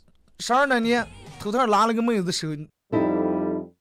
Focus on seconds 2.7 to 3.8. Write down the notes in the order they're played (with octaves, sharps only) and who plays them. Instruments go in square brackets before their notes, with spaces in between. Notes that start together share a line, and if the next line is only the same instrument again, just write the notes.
[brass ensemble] F2 G3 [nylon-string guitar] D#4 E4 A4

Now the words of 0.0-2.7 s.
十二那年头头拉了个妹子的手，